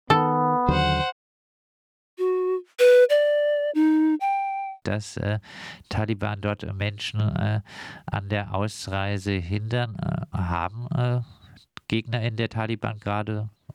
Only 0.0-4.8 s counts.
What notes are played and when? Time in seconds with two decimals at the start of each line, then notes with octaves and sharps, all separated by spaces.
0.10 D#3 B3 A4
0.69 D#2 D3 F#3 C5 F#5
2.18 F#4
2.79 B4
3.10 D5
3.75 D#4
4.20 G5